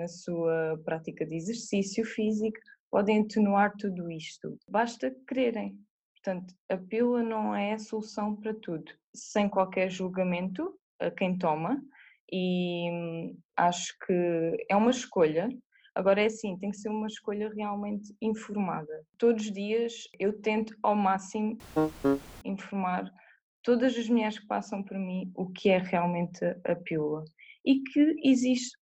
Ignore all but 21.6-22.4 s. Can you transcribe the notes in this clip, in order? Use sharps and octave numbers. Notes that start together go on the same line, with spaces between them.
D#3
C#3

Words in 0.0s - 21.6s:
na sua prática de exercício físico, podem atenuar tudo isto. Basta quererem. Portanto, a pílula não é a solução para tudo, sem qualquer julgamento a quem toma, e hum, acho que é uma escolha Agora é assim, tem que ser uma escolha realmente informada. Todos os dias eu tento ao máximo